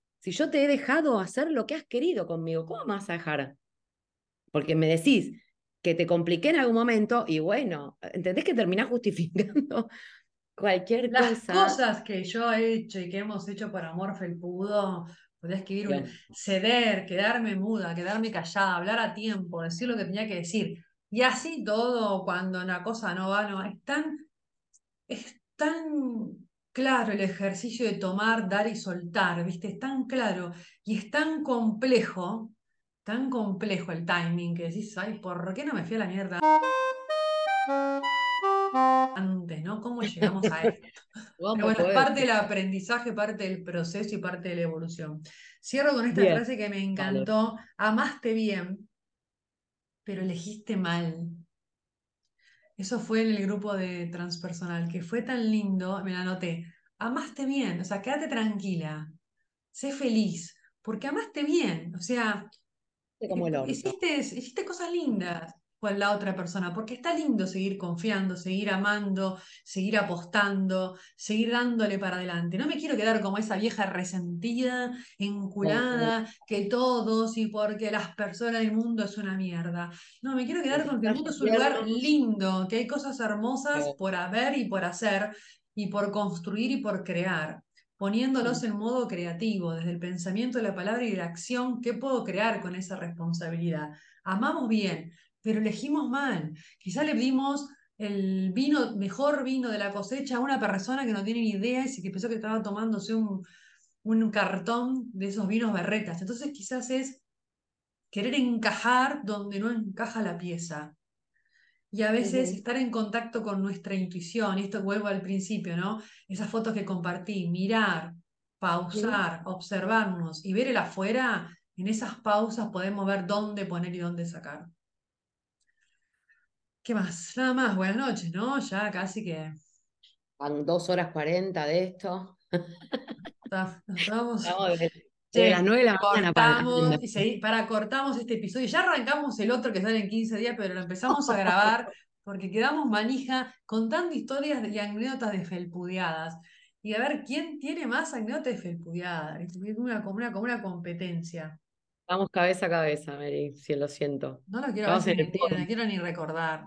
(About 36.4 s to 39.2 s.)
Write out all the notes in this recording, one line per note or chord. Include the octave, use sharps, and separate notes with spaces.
D#4
C5
D#5
G5
C#4
B5
G4
C4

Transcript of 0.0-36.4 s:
si yo te he dejado hacer lo que has querido conmigo, ¿cómo vas a dejar? Porque me decís que te compliqué en algún momento y bueno, ¿entendés que terminás justificando cualquier cosa? Las cosas que yo he hecho y que hemos hecho por amor felpudo, podía escribir un ceder, quedarme muda, quedarme callada, hablar a tiempo, decir lo que tenía que decir. Y así todo, cuando una cosa no va, no, es tan, es tan claro el ejercicio de tomar, dar y soltar, ¿viste? Es tan claro y es tan complejo, tan complejo el timing que decís, ay, ¿por qué no me fui a la mierda